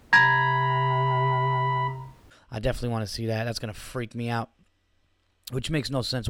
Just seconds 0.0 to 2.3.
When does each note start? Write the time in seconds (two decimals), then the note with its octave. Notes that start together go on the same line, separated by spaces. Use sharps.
0.13 C3 A#5 B5 G#6 A#6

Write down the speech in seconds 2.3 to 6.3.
I definitely want to see that. That's going to freak me out. Which makes no sense.